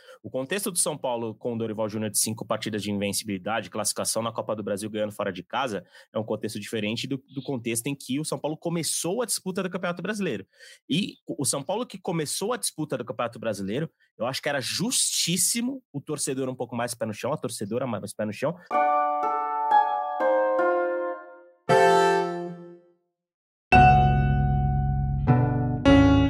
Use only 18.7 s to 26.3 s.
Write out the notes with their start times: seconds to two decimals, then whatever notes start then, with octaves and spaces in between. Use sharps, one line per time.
18.71 D4 F#5 D6
19.23 A4
19.71 G#5
20.20 D#4 C5
20.58 F4
21.69 F3 G4 A4
23.72 G1 C#2 B2 F#5 E7
25.27 G1 B2 D3
25.85 D1 G#1 D3 C#4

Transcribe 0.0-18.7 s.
O contexto do São Paulo com o Dorival Júnior de cinco partidas de invencibilidade, classificação na Copa do Brasil ganhando fora de casa, é um contexto diferente do, do contexto em que o São Paulo começou a disputa do Campeonato Brasileiro. E o São Paulo que começou a disputa do Campeonato Brasileiro, eu acho que era justíssimo o torcedor um pouco mais pé no chão, a torcedora mais pé no chão,